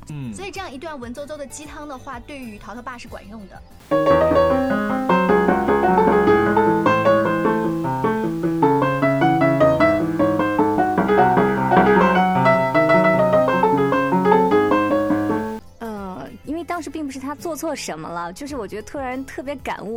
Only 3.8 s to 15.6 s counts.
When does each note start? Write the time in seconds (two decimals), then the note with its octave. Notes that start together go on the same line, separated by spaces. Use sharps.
3.91 D#3 C#5
4.06 E2 C#5
4.21 D#5
4.31 E2 C#5
4.50 C4
4.70 G#3
4.90 C4
5.09 F#3 C5
5.29 C#2 G#4
5.48 C#2 F#4
5.68 C#2 G#4
5.83 F#3 F#4
5.97 A4
6.07 C#2 G#4
6.27 A2 G#4
6.46 G#3
6.56 A4
6.66 E3
6.86 A2 C5
7.05 G#3 C#5
7.25 E3 C5
7.45 A3
7.64 E3
7.84 C3
8.04 A3
8.23 E3
8.43 E3
8.62 C#3 A4
8.82 C#3 C5
9.02 C#3 E5
9.21 E3 F#5
9.41 C#3 E5
9.60 E2 D#5
9.80 G#2 E5
10.00 E3
10.19 G#2 C#5
10.39 G#2 C5
10.58 G#2 A4
10.78 G#2 F#4
10.98 C2
11.08 G#4
11.18 C3 F#4
11.37 C2 G#4
11.57 C3
11.71 F#4
11.77 C2
11.86 G#4
11.96 F#3
12.01 C5
12.15 F#3 F#5
12.35 C3
12.45 E5
12.54 C3
12.74 D#3 E5
12.89 F#3 E5
13.04 E5
13.13 C3
13.19 D#5
13.33 C4 D#5
13.48 C5
13.53 F#3
13.63 A4
13.72 C#3
13.77 G#4
13.92 C#3 C5
14.12 F#3
14.25 G#4
14.31 C4 A4
14.51 G#2 G#4
14.71 G#2 C5
14.90 G#2 C#5
15.10 G#2
15.29 A3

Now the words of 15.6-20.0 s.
嗯，因为当时并不是他做错什么了，就是我觉得突然特别感悟。